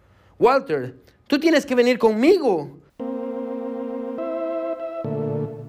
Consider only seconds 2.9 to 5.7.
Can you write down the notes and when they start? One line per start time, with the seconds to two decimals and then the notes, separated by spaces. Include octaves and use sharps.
3.00 A#3 C4
4.18 E4 C5 E5
4.80 E5
5.04 A#2 D3 A3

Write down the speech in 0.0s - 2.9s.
Walter, tú tienes que venir conmigo.